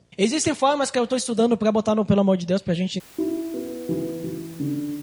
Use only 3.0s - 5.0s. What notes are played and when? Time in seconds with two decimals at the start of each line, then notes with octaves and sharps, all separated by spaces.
3.18 E4
3.54 B3
3.89 E3
4.24 E3
4.60 D3